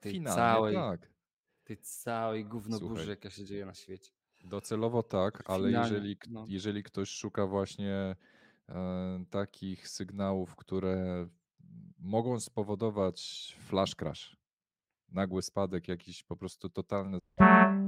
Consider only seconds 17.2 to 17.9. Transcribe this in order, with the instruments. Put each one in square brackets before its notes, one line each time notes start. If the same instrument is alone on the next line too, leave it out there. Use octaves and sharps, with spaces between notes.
[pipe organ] F#3 A3 [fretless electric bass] G3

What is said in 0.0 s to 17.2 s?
tej Finalnie, całej, tak. tej całej gównoburzy, jaka się dzieje na świecie. Docelowo tak, ale jeżeli, no. jeżeli ktoś szuka właśnie e, takich sygnałów, które mogą spowodować flash crash, nagły spadek, jakiś po prostu totalne